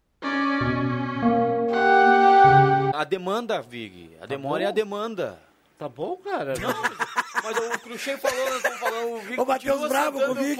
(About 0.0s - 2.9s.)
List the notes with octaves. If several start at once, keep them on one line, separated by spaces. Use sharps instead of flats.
C#4 D5
B2 C#4
A#3
G4 F#5
C#3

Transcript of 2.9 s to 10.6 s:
a demanda, Vig, a demora é a demanda. Tá bom, cara? Mas o Cruxem falou, nós estamos falando, o Vig Ô, Matheus bravo com o Vig.